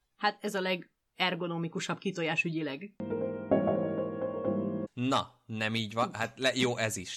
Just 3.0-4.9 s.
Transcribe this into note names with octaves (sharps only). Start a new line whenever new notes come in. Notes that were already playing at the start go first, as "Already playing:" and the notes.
Already playing: G#2 E3 G3 A#3 A#4 C5
A#4
C5
G#2 E3 G3 A#3 C#5
C#5
C5
C5
C5
A#4
G#2 E3 G3 A#3 C5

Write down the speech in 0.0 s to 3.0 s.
hát ez a legergonomikusabb kitojás ügyileg.